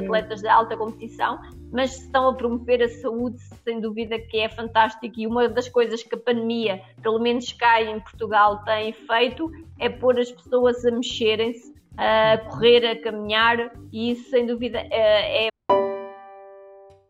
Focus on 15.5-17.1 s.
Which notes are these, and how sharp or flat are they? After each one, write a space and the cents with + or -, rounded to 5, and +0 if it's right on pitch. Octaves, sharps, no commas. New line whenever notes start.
G4 +0 D5 +0 B5 +0